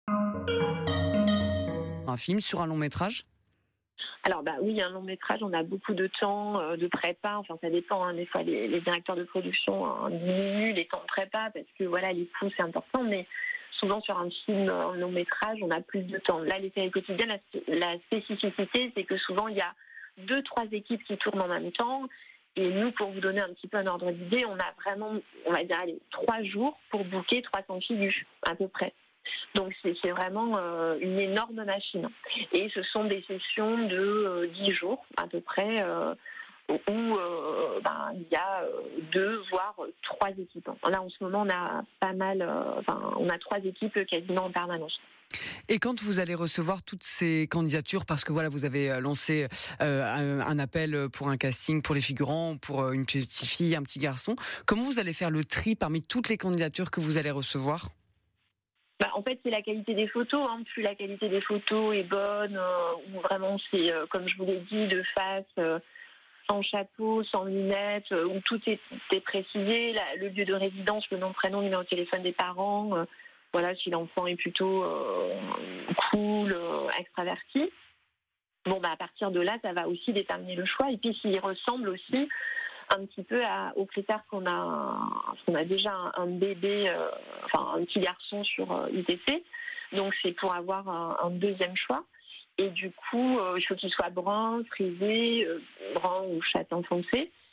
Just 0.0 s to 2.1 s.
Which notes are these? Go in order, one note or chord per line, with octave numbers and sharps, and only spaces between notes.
G#3
F#2
A#4
E3
F#2 D#5
G#3
D#5
F#2
E3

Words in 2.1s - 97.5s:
un film, sur un long métrage alors bah oui, un long métrage, on a beaucoup de temps euh, de prépa. Enfin, ça dépend. Hein. Des fois, les, directeurs de production diminuent les temps de prépa parce que voilà, les coûts c'est important. Mais souvent sur un film, un long métrage, on a plus de temps. Là, les séries quotidiennes, la, spécificité, c'est que souvent il y a deux, trois équipes qui tournent en même temps. Et nous, pour vous donner un petit peu un ordre d'idée, on a vraiment, on va dire, allez, trois jours pour booker 300 figures à peu près. Donc c'est vraiment euh, une énorme machine. Et ce sont des sessions de 10 euh, jours à peu près. Euh, où ben, il y a deux voire trois équipes. Là en ce moment on a pas mal, on a trois équipes quasiment en permanence. Et quand vous allez recevoir toutes ces candidatures, parce que voilà, vous avez lancé un appel pour un casting pour les figurants, pour une petite fille, un petit garçon, comment vous allez faire le tri parmi toutes les candidatures que vous allez recevoir? Bah, en fait, c'est la qualité des photos. Hein. Plus la qualité des photos est bonne, euh, vraiment c'est, euh, comme je vous l'ai dit, de face, euh, sans chapeau, sans lunettes, où tout est, précisé, le lieu de résidence, le nom, prénom, numéro de téléphone des parents. voilà, si l'enfant est plutôt cool, extraverti. Bon, bah, à partir de là, ça va aussi déterminer le choix. Et puis, s'il ressemble aussi un petit peu à, aux critères qu'on a, qu'on a déjà un, bébé, euh, enfin un petit garçon sur euh, ITC, donc c'est pour avoir un, deuxième choix. Et du coup, euh, il faut qu'il soit brun, frisé, brun ou châtain foncé.